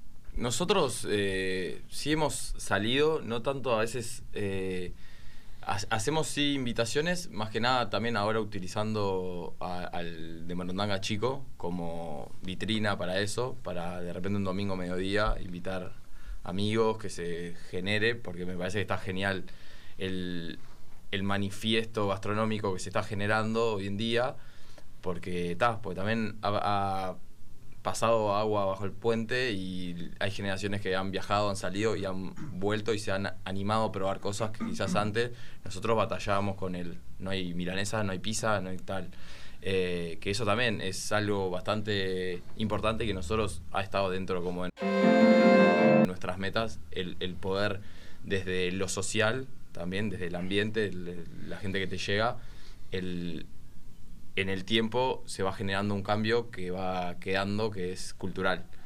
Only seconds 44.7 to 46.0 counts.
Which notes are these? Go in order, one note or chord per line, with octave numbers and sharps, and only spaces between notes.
G2 C5
F3 A3 C4 E4
A#2
G3 D4 F4
F2
D3 A3 E4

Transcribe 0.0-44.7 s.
Nosotros eh, sí hemos salido, no tanto a veces. eh, hacemos sí invitaciones, más que nada también ahora utilizando a- al de Morondanga Chico como vitrina para eso, para de repente un domingo mediodía invitar amigos que se genere, porque me parece que está genial el, el manifiesto gastronómico que se está generando hoy en día, porque, ta, porque también ha- ha pasado agua bajo el puente y hay generaciones que han viajado, han salido y han vuelto y se han animado a probar cosas que quizás antes nosotros batallábamos con el no hay milanesa, no hay pizza, no hay tal. Eh, que eso también es algo bastante importante que nosotros ha estado dentro como de